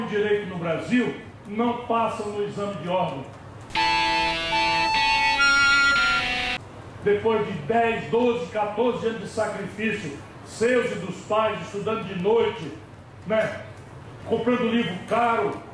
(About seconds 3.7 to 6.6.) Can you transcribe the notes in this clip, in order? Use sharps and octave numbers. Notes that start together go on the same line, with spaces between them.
E4 B4 A5
A5
C#4
F6
B3 C4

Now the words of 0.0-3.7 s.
em Direito no Brasil não passam no exame de ordem